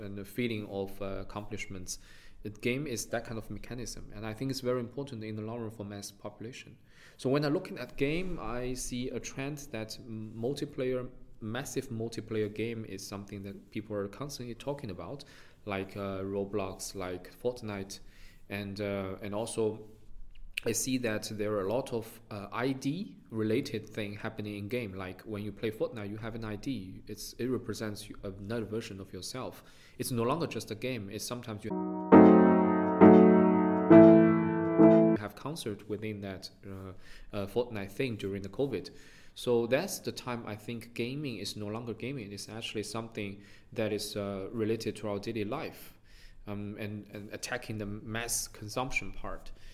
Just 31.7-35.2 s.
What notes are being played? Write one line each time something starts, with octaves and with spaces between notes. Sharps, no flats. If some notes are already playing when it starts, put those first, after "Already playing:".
Already playing: F#3 D#4
F#3 A3 C4 D#4
F#3 A3 D#4
E3 A3 E4
E3 A3 E4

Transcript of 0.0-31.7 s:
and a feeling of uh, accomplishments. The game is that kind of mechanism, and I think it's very important in the long run for mass population. So when I'm looking at game, I see a trend that multiplayer, massive multiplayer game is something that people are constantly talking about, like uh, Roblox, like Fortnite, and uh, and also I see that there are a lot of uh, ID related thing happening in game. Like when you play Fortnite, you have an ID. It's it represents another version of yourself. It's no longer just a game. It's sometimes you